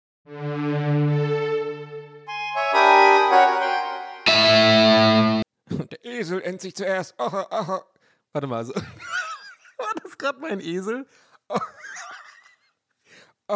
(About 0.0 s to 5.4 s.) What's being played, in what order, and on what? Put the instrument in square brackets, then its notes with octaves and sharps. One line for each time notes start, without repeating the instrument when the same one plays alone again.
[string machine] D3
A4
[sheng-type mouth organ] G#5 C6
C#5 E5 G#5
D4 G4 A#4 G#5 B5 D#6
C#4 F#4 A#4 C#5 F#5
A#4
G5 C6
[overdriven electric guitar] A2 E5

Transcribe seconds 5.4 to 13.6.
der Esel endlich zuerst, aha, aha, Warte mal, so. war das gerade mein Esel?